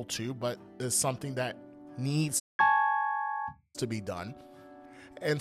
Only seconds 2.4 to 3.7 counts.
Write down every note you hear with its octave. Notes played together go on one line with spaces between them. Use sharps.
G#5 A5 C#6 G#6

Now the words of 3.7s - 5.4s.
to be done. And